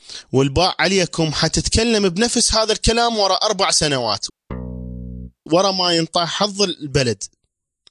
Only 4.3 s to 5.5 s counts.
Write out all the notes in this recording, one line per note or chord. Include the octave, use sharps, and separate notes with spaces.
B1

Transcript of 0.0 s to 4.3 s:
والباع عليكم حتتكلم بنفس هذا الكلام وراء أربع سنوات.